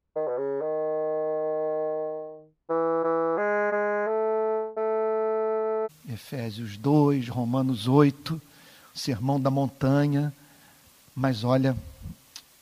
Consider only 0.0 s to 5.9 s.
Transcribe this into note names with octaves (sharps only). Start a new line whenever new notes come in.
D#3
B2
C#3
D#3
E3
E3
G#3
G#3
A3
A3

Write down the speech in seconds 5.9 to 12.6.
Efésios 2, Romanos 8, Sermão da Montanha. Mas olha,